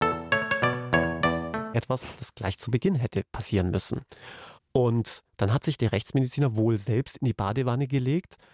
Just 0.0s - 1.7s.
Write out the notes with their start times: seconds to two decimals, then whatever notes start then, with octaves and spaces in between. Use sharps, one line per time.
0.01 E2 A4
0.32 A3 C#5
0.51 C#5
0.62 B2 D5
0.93 E2 C#5
1.23 E2 D5
1.54 A3